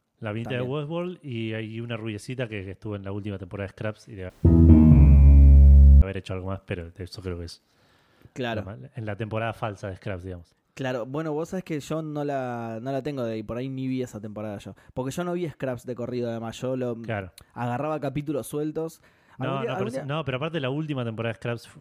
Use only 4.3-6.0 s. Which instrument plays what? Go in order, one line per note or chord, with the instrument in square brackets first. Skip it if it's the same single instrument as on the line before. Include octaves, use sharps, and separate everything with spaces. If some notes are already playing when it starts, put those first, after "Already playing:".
[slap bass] E2 E3
D#2 D#3
C#2 C#3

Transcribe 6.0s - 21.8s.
haber hecho algo más, pero eso creo que es Claro, en la temporada falsa de Scraps, digamos. Claro. Bueno, vos sabés que yo no la, no la tengo de ahí, por ahí ni vi esa temporada yo. Porque yo no vi Scraps de corrido, además. Yo lo Claro. agarraba capítulos sueltos. No, día- no, pero, algún día- no, pero aparte la última temporada de Scraps fu-